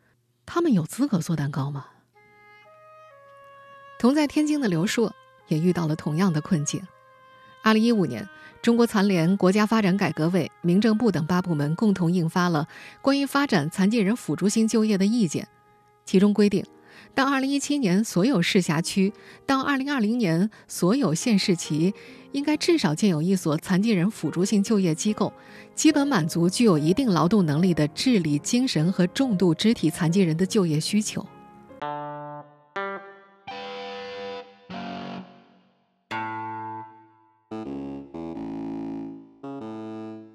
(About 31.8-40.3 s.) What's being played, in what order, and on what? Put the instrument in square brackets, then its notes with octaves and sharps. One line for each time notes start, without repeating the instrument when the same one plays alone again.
[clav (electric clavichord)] D3
G3
[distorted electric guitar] B4 G5
F#3 A#3
[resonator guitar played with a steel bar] A2
[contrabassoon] A2
C#2
E2
A1
C#3
A2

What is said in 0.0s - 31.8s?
他们有资格做蛋糕吗？同在天津的刘硕也遇到了同样的困境。二零一五年，中国残联、国家发展改革委、民政部等八部门共同印发了关于发展残疾人辅助性就业的意见，其中规定，到二零一七年，所有市辖区到二零二零年，所有县市级应该至少建有一所残疾人辅助性就业机构，基本满足具有一定劳动能力的智力、精神和重度肢体残疾人的就业需求。